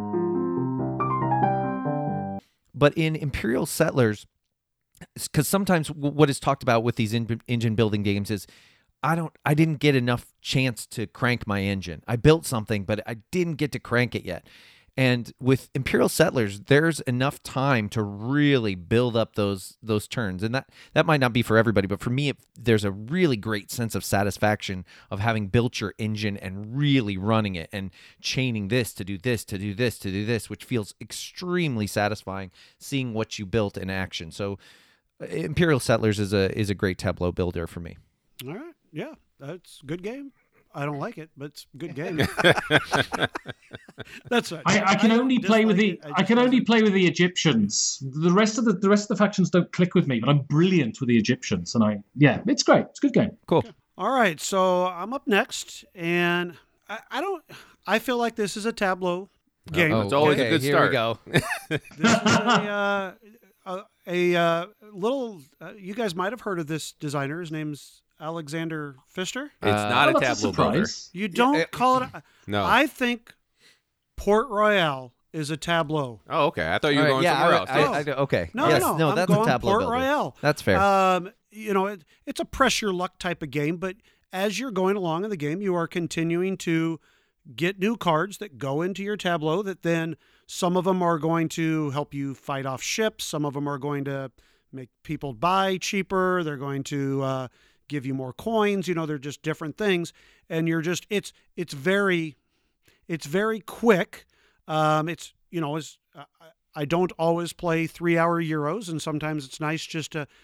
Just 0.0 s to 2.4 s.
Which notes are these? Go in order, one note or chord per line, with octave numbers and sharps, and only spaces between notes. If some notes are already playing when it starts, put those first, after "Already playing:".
Already playing: G#2 A#5
F3
C4
C3
C2
C3 D6
C6
C2 A#5
G#5
G3 G5
C4
D3
G2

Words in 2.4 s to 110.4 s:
But in Imperial Settlers, because sometimes what is talked about with these engine building games is I don't I didn't get enough chance to crank my engine. I built something, but I didn't get to crank it yet. And with Imperial Settlers, there's enough time to really build up those those turns, and that that might not be for everybody, but for me, it, there's a really great sense of satisfaction of having built your engine and really running it and chaining this to do this to do this to do this, which feels extremely satisfying. Seeing what you built in action, so uh, Imperial Settlers is a is a great tableau builder for me. All right. Yeah, that's a good game. I don't like it, but it's a good game. that's right. I, I can don't only play with the dislike it, I, just can only play with the Egyptians. The rest of the the rest of the factions don't click with me, but I'm brilliant with the Egyptians, and I yeah, it's great. It's a good game. Cool. All right, so I'm up next, and I, I don't. I feel like this is a tableau game. It's always a okay, good here start. we go. This is a, uh, a, a uh, little. Uh, you guys might have heard of this designer. His name's Alexander Pfister. It's not a tableau builder. surprise. You don't uh, call it. A, No. I think Port Royale is a tableau. Oh, okay. I thought you were All right, going yeah, somewhere I- else. I- I- okay. No, yes, no, no. I'm that's going a tableau Port builder. Royale. That's fair. Um, you know, it, it's a pressure luck type of game, but as you're going along in the game, you are continuing to get new cards that go into your tableau that then some of them are going to help you fight off ships, some of them are going to make people buy cheaper, they're going to uh, give you more coins, you know, they're just different things and you're just it's it's very it's very quick. Um, it's you know, I- I don't always play three hour euros, and sometimes it's nice just to